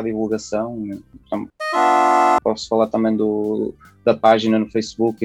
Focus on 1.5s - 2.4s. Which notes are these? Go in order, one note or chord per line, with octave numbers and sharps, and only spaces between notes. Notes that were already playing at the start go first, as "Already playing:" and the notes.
D#5
B3 D4 F4 E5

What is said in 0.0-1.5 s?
divulgação. Então,